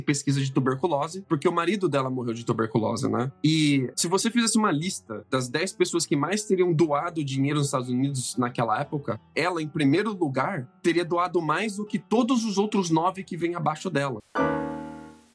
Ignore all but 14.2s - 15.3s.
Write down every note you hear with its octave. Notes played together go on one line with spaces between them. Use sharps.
D#2 A#3 C#4 B4 D6 F#6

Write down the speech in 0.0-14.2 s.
pesquisa de tuberculose, porque o marido dela morreu de tuberculose, né? E se você fizesse uma lista das 10 pessoas que mais teriam doado dinheiro nos Estados Unidos naquela época, ela, em primeiro lugar, teria doado mais do que todos os outros nove que vêm abaixo dela.